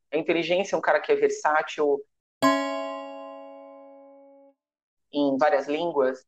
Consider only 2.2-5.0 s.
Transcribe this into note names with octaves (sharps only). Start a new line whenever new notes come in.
C#4 E5 C6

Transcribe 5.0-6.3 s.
em várias línguas?